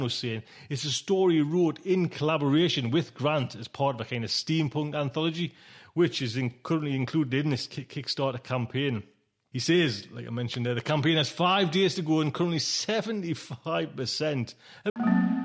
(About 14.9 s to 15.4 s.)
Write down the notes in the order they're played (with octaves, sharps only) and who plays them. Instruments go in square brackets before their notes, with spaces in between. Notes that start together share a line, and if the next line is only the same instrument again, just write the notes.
[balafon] A#3
A3
F#3
C4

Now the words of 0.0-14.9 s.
was saying. It's a story wrote in collaboration with Grant as part of a kind of steampunk anthology, which is in, currently included in this Kickstarter campaign. He says, like I mentioned there, the campaign has five days to go and currently 75%. A